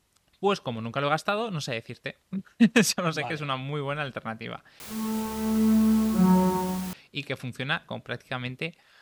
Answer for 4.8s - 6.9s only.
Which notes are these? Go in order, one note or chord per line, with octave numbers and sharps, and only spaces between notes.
D2 A3
F#3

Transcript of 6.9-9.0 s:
y que funciona con prácticamente